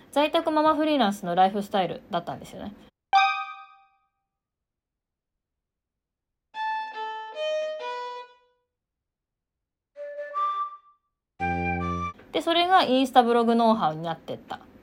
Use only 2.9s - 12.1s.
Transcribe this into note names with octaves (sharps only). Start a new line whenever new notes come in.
G5 D6 D#6
A5
A4
D#5
B4
D5
D5
D6
F2 G5
D6